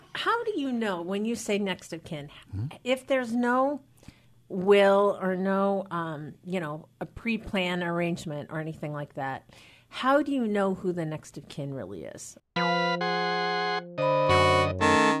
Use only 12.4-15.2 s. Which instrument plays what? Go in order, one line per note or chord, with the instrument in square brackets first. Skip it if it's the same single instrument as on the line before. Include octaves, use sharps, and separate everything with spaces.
[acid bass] F3 [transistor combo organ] B4 F5 B5
[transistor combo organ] G#4 F#5 C6
[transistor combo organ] D3 D#5 [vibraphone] C5 B5
[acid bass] F#2 [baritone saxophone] F#4
[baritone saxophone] D#3 [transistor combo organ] A3 A4 [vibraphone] C#4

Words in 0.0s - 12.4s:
How do you know when you say next of kin? Mm-hmm. If there's no will or no, um, you know, a pre-plan arrangement or anything like that, how do you know who the next of kin really is?